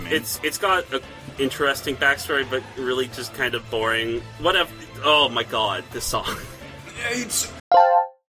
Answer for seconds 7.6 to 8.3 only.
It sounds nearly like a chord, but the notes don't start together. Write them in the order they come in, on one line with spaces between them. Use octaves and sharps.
F5 C5 A5 G5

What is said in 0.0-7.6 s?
me. It's it's got a interesting backstory, but really just kind of boring. Whatever. Oh my god, this song. it's